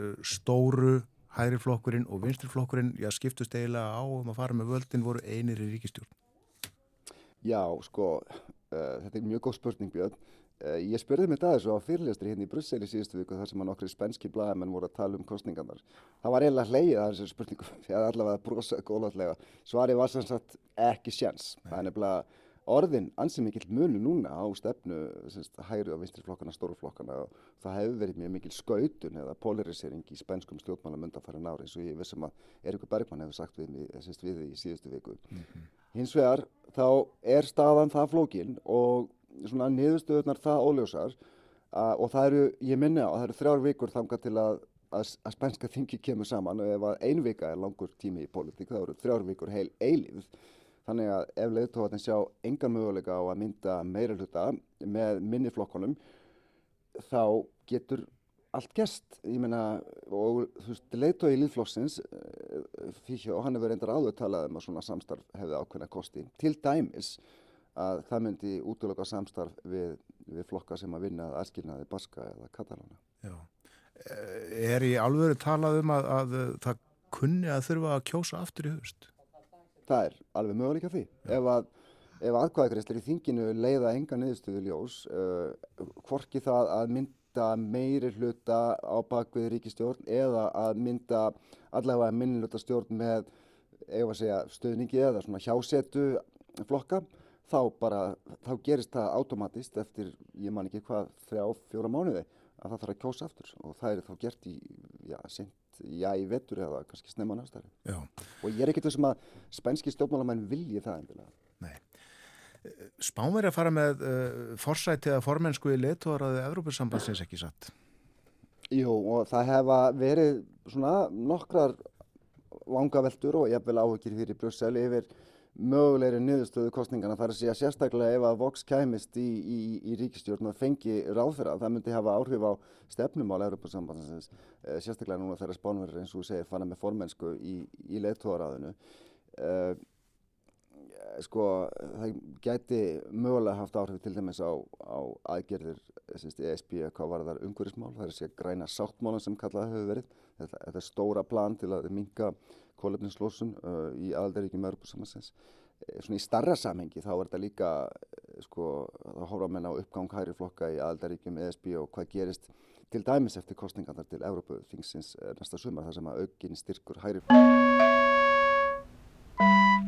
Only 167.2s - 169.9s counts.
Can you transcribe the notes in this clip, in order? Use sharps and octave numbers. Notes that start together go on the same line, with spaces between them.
B3 C#5 D#5
E5
G3 B5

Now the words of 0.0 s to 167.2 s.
stóru, hægri flokkurinn og vinstri flokkurinn, já skiptust eiginlega á um að fara með völdin voru einir í ríkistjórn. Já, sko, uh, þetta er mjög góð spurning Björn. Uh, ég spurði mig það þessu á fyrirlestri hérna í Brussel í síðustu viku þar sem að nokkri spenski blæðamenn voru að tala um kostningarnar. Það var eiginlega hleyið að þessu spurningu, því að allavega brosaði góðláttlega. Svarið var sem sagt ekki sjans. Það er nefnilega orðin ansið mikill munu núna á stefnu semst, hægri og vinstri flokkana, stóru flokkana og það hefur verið mjög mikil skautun eða polarisering í spenskum stjórnmálum undanfæra nári eins og ég vissum að Erikur Bergman hefur sagt við, semst, við í síðustu viku. Mm -hmm. Hins vegar þá er staðan það flókin og svona niðurstöðunar það óljósar og það eru, ég minna á, það eru þrjár vikur þanga til að, að, að spænska þingi kemur saman og ef ein vika er langur tími í politík þá eru þrjár vikur heil eilíð þannig að ef leiðtóðan sjá engan möguleika á að mynda meira hluta með minniflokkonum þá getur allt gest, ég meina og þú veist, leiðtóð í líðflokksins fyrir og hann hefur reyndar áður talað um að svona samstarf hefði ákveðna kosti til dæmis að það myndi útlöka samstarf við, við flokka sem að vinna að aðskilnaði Baska eða Katalóna. Já. Er í alvöru talað um að, að það kunni að þurfa að kjósa aftur í höfust? Það er alveg möguleika því. Ef að Ef aðkvæðagreyslir í þinginu leiða enga niðurstöðu ljós, uh, hvorki það að mynda meiri hluta á bakvið ríkistjórn eða að mynda allavega minnluta stjórn með segja, stöðningi eða hjásetu flokka, þá bara, þá gerist það automatist eftir, ég man ekki hvað, þrjá, fjóra mánuði að það þarf að kjósa aftur og það er þá gert í, já, sent, já, í vetur eða kannski snemma nástæri. Já. Og ég er ekkert þessum að spænski stjórnmálamenn vilji það endilega. Nei. Spán verið að fara með uh, forsæti eða formensku í letuaraðu Evrópussambansins ekki satt? Jú, og það hefa verið svona nokkrar vangaveltur og jafnvel áhugir fyrir Brussel yfir mögulegri niðurstöðu kostningana þar að segja sérstaklega ef að Vox kæmist í, í, í ríkistjórn og fengi ráðfyrra það myndi hafa áhrif á stefnumál Európa-sambandsins, eh, sérstaklega núna þegar spánverður eins og segir fanna með formensku í, í leittóðaráðinu uh, sko það gæti mögulega haft áhrif til dæmis á, á aðgerðir ESB hvað var þar umhverfismál, það er að segja græna sáttmálan sem kallað hefur verið. Þetta, þetta er stóra plan til að minga kólefninslosun uh, í aðaldaríkjum Europasamansins. Eh, svona í starra samhengi þá er þetta líka, eh, sko, þá hóra menn á uppgang hæri flokka í aðaldaríkjum ESB og hvað gerist til dæmis eftir kostningarnar til Európa-þingsins eh, næsta sumar þar sem að aukinn styrkur hæri